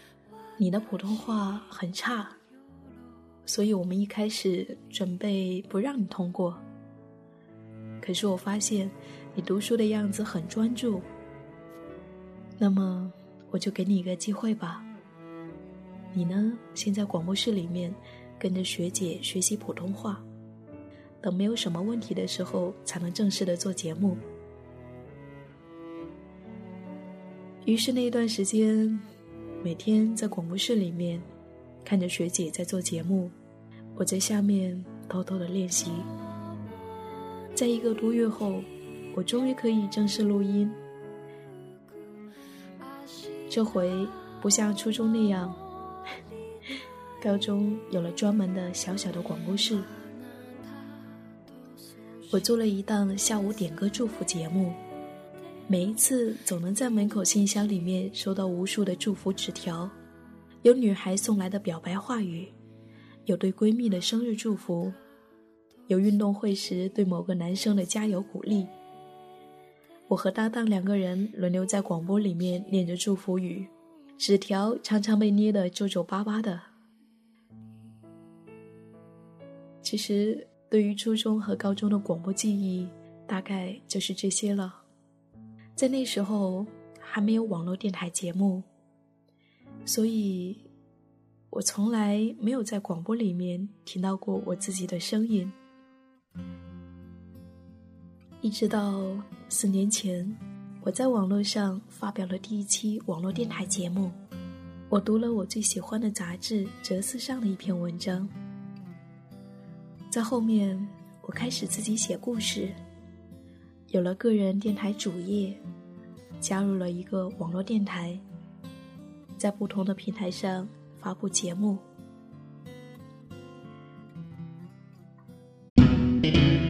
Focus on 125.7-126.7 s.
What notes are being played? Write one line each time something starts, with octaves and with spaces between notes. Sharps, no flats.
E2 B2 B3
D#3
E2 C#3 E3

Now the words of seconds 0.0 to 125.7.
：“你的普通话很差，所以我们一开始准备不让你通过。可是我发现你读书的样子很专注，那么。”我就给你一个机会吧。你呢，先在广播室里面跟着学姐学习普通话，等没有什么问题的时候，才能正式的做节目。于是那一段时间，每天在广播室里面看着学姐在做节目，我在下面偷偷的练习。在一个多月后，我终于可以正式录音。这回不像初中那样，高中有了专门的小小的广播室。我做了一档下午点歌祝福节目，每一次总能在门口信箱里面收到无数的祝福纸条，有女孩送来的表白话语，有对闺蜜的生日祝福，有运动会时对某个男生的加油鼓励。我和搭档两个人轮流在广播里面念着祝福语，纸条常常被捏得皱皱巴巴的。其实，对于初中和高中的广播记忆，大概就是这些了。在那时候还没有网络电台节目，所以我从来没有在广播里面听到过我自己的声音。一直到四年前，我在网络上发表了第一期网络电台节目。我读了我最喜欢的杂志《哲思》上的一篇文章，在后面我开始自己写故事，有了个人电台主页，加入了一个网络电台，在不同的平台上发布节目。